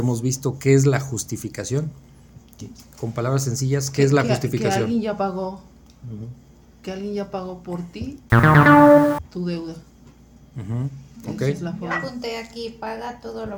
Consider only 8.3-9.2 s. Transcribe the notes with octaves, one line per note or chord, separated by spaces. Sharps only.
A#2
D#3
D3
D4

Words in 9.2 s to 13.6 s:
tu deuda. Okay. Yo apunté aquí, paga todo lo